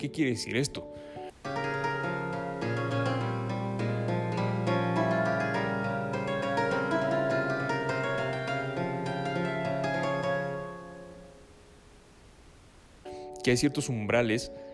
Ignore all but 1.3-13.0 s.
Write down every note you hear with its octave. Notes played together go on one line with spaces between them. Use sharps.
C#3 G4
A#4
G#4
C#3
A#4
F3
C#3
A#2 G#4
C#4
A#2 C#4
C4
G3
G3
A#2 G#3
F3
G#3
A#2 G3
F3 C#4
G3 E4
F4
C#3 G4
G#4
G3 A#4
C#3
G3 C5
C#5
C#3 C#5
A#4
G3 C4
E4
C#3
F4
C3 F4
G4
C3
A#4
C3 C5
C#5
C3 F5
G5
C#3 F5
F3
C#3 G5
F5
F3
E5
C#3
G#4
F3
C#5
C#3 C#5